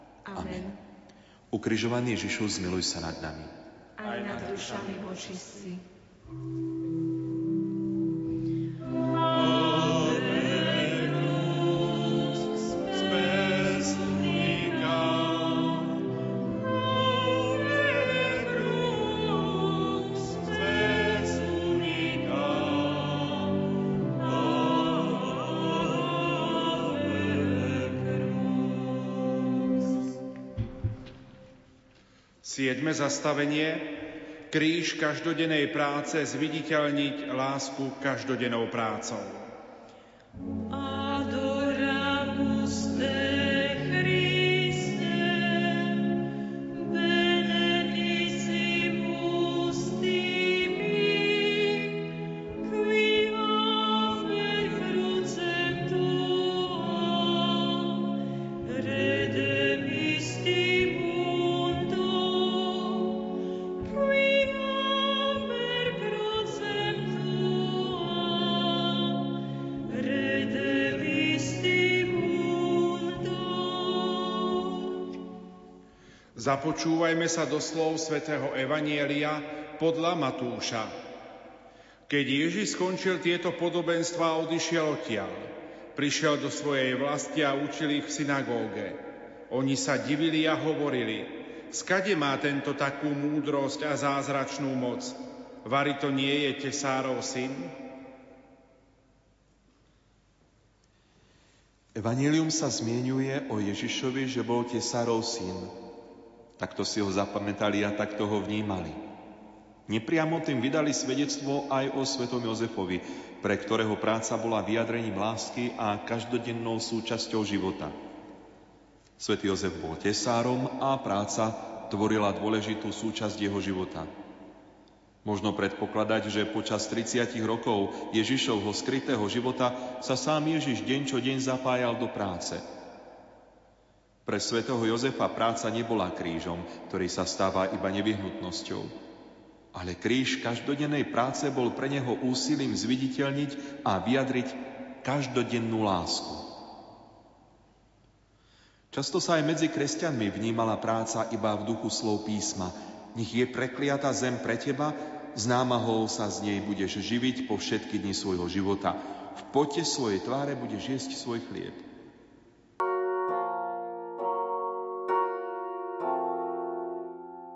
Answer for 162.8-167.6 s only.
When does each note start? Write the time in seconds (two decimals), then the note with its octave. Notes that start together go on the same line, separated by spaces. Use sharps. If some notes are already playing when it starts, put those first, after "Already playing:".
Already playing: F#3 A#3 F#4 A#4
163.28 F3 A#3 F4
164.18 F#3 A#3 C#4
165.08 A#3 F4 F#4 A#4
166.00 F3 A3 C4